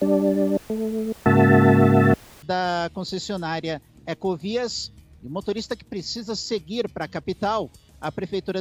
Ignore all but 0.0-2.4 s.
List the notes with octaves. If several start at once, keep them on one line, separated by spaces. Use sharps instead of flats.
G3 D4
A3
G#2 C#3 A#3 F#4 E5 A5